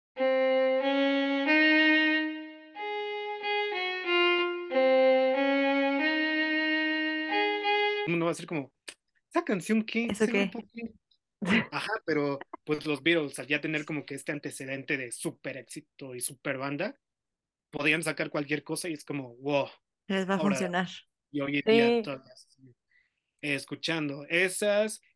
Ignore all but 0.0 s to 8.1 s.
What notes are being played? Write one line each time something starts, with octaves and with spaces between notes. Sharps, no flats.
C4
C#4
D#4
G#4
G#4
F#4
F4
C4
C#4
D#4
G#4
G#4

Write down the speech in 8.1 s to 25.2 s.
el mundo va a decir como, ¿esa canción qué? ¿Eso ¿Ese qué? grupo qué?". Ajá, pero pues los Beatles, al ya tener como que este antecedente de súper éxito y súper banda, podían sacar cualquier cosa y es como, wow, Les va a Ahora- funcionar. y hoy en día eh, escuchando esas,